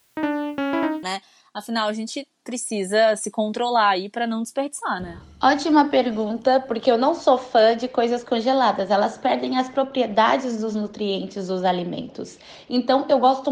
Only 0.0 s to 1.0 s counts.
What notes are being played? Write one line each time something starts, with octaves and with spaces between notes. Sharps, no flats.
D#4
D4
C#4
E4
D#4